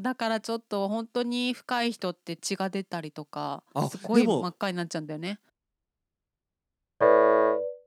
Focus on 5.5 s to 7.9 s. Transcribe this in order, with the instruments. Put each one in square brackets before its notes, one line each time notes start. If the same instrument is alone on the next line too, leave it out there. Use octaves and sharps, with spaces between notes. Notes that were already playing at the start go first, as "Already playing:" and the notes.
[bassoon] A2 [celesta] B4 D5